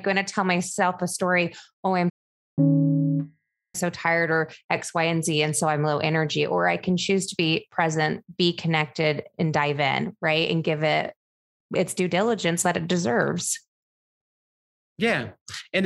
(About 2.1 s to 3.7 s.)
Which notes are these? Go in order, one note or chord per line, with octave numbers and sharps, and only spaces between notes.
D#3 C#4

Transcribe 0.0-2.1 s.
going to tell myself a story? Oh, I'm